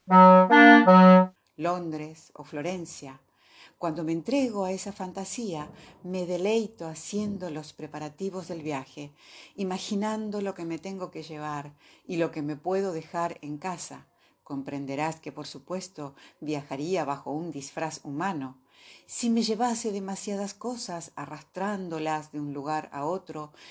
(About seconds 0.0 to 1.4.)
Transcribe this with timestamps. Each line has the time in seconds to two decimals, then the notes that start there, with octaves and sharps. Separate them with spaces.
0.10 F#3
0.49 A#3 D4
0.87 F#3